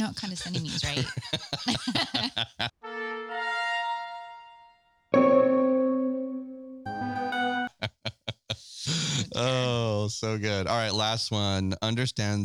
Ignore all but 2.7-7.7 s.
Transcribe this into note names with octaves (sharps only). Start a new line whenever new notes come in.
A#3 A4
F5 A#5
C4 C#5
G#2 G5
B3
G5
F#5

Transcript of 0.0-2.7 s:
know what condescending means, right?